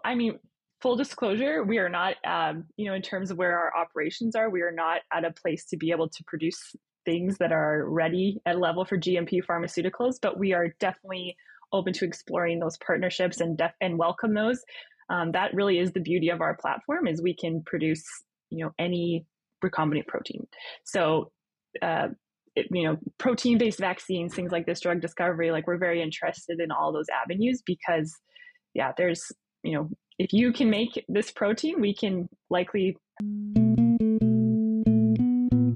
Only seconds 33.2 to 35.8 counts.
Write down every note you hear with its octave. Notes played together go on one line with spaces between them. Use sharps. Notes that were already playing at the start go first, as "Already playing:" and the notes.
Already playing: G#3
B2 A3
A#3
A3
B2 A3
A#2 A3
B3
A#2 B3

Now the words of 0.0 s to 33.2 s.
I mean, full disclosure, we are not, um, you know, in terms of where our operations are, we are not at a place to be able to produce things that are ready at level for GMP pharmaceuticals, but we are definitely open to exploring those partnerships and def- and welcome those um, that really is the beauty of our platform is we can produce you know any recombinant protein. So uh, it, you know protein based vaccines things like this drug discovery like we're very interested in all those avenues because yeah there's you know if you can make this protein we can likely